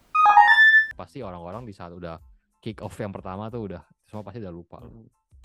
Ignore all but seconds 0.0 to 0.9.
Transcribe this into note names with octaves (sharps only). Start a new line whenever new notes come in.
D#6
G#5
A#5
A6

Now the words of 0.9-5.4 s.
pasti orang-orang di saat udah kick off yang pertama tuh udah semua pasti udah lupa. Hmm.